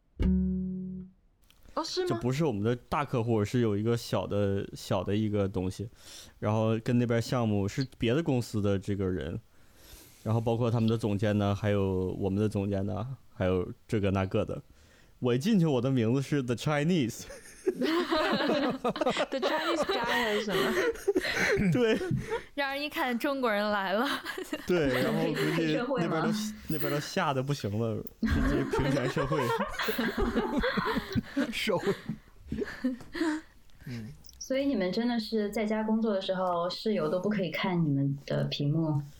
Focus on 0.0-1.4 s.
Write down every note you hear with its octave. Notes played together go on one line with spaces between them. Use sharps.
D2 F#3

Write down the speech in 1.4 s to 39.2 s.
哦，是就？不是我们的大客户，是有一个小的小的一个东西，然后跟那边项目是别的公司的这个人，然后包括他们的总监呢，还有我们的总监呢，还有这个那个的。我一进去，我的名字是 The Chinese，The Chinese guy 还是什么？对让人一看中国人来了，对，然后估黑计社会那边都那边都吓得不行了，这这平权社会。社会嗯所以你们真的是在家工作的时候，室友都不可以看你们的屏幕。